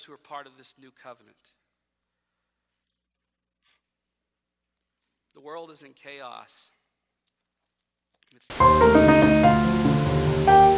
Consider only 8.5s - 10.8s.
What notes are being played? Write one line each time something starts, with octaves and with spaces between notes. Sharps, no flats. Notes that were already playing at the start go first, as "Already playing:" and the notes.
D#2 C5 C6
A3 A#4 A#5
D#4 D#5
D3
D#4 D#5
D2 D#4 D#5
D2 F4 F5
F3
D3
D#2
D#2
A#3 G4 G5